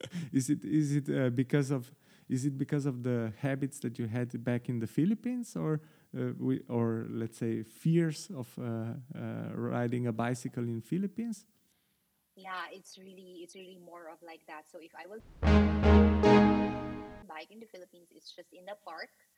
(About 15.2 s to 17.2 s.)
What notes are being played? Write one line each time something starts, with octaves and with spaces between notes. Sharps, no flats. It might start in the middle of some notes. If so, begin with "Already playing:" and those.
D#2 D#3 G#3
D#2 D#3 G#3
B2 G#3 D#4 G#4